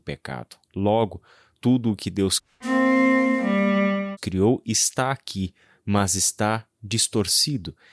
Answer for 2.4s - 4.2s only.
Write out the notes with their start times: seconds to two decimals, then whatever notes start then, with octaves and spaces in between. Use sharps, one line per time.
2.63 A#3 C4
3.42 G3